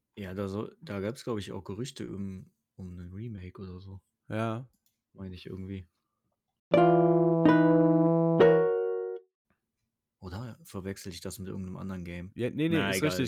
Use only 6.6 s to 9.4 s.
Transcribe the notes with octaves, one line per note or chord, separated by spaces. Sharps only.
E3 F4 D5
D#4 B4
F#4 A#4 C#5